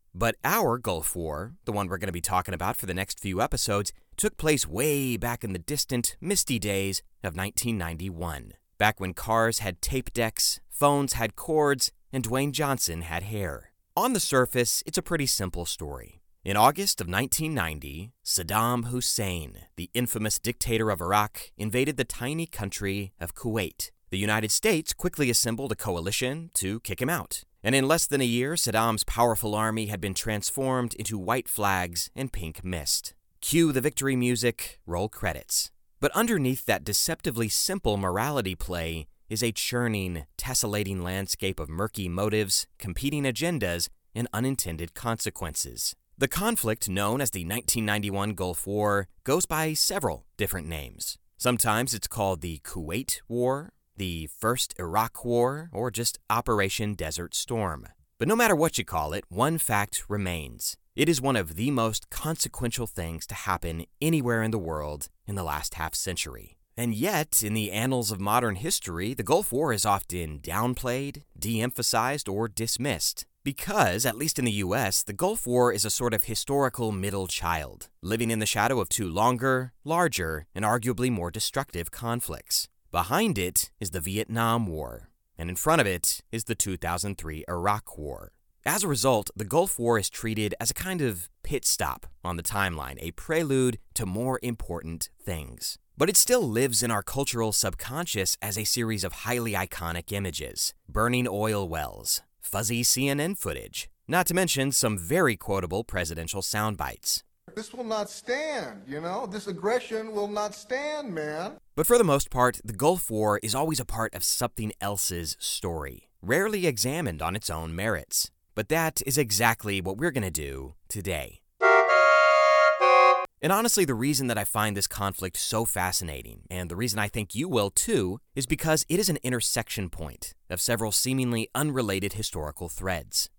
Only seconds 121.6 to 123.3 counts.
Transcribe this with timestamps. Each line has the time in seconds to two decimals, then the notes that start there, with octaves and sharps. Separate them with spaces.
121.62 F#4 G4 A#4 E5 F5
121.88 C#5 D#5 F5 F6
122.81 F#4 C5 C#5 G5 C6 D#6